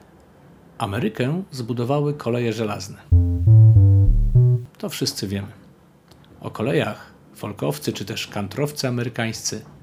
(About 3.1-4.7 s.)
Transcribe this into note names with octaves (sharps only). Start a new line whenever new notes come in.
F2
A2
G2
D1
B2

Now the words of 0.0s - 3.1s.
Amerykę zbudowały koleje żelazne.